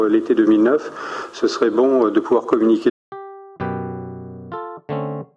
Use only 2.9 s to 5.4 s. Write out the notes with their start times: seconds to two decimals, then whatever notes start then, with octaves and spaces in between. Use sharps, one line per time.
3.12 G4
3.60 F#2 B2 G4 B4 G5
4.52 F4 A4
4.89 D3 A3 C4 C#4